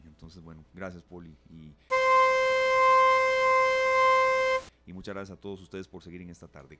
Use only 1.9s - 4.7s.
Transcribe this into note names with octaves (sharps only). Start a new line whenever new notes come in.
C5 C6